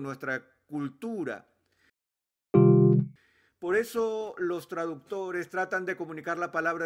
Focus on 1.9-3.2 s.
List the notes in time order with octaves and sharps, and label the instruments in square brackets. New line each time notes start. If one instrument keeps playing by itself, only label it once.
[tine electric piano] C3 D#3 G3 F4 G4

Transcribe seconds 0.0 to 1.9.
nuestra cultura.